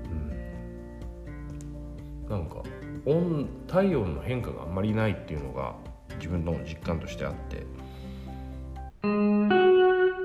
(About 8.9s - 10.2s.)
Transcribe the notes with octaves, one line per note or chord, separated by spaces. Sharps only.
G#3
F#4